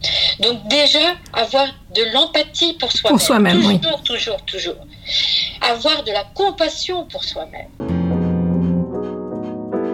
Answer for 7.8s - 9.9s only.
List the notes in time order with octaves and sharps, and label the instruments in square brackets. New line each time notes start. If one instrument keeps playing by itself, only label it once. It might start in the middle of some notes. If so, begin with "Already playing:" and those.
Already playing: [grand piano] E2 C3 E3 A3 C#4
[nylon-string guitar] F2 F3
[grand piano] B2 G#3 B3 D#4
E2 B2 G3 C4
F#3 B3 D#4 G#4
A2 F#3 B3 D#4
G3 B3 E4 A4